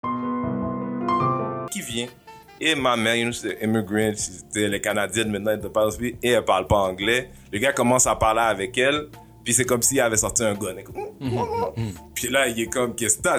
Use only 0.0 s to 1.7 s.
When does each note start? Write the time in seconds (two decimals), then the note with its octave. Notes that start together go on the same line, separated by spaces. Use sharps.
0.03 B2 C6
0.23 B3
0.43 C2
0.62 C2
0.81 B3
1.01 F4
1.08 C6
1.20 C3 D6
1.39 A3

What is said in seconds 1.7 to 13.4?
qui vient. Et ma mère, you know, c'était immigrant, c'était les Canadiennes maintenant, elle parle et elle parle pas anglais. Le gars commence à parler avec elle, puis c'est comme s'il avait sorti un gun. Elle est comme, Puis là, il est comme, qu'est-ce que?